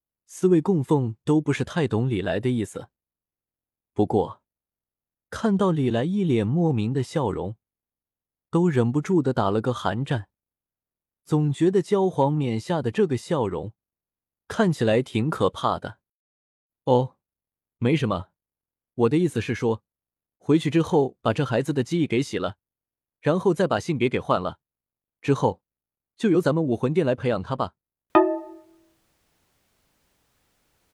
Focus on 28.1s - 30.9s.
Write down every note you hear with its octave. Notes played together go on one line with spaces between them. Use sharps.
E4 F#4 D#5 A5